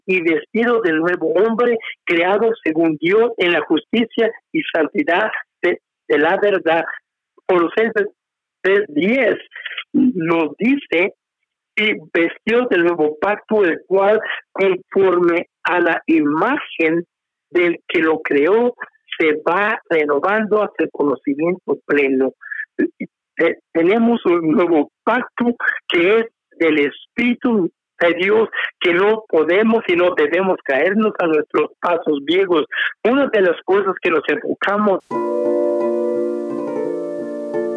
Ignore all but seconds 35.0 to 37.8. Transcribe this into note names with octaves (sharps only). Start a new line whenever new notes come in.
A#3 D4 F4 B4
A#3 D4 F4
A#3 D4 F4 B4
A#3 D4 F4
F3 A#3 D4 F4 C5
B4
A#4
A4
F3 A#3 D4 F4
F3 A#3 D4 F4
F3 A#3 D4 F4 A4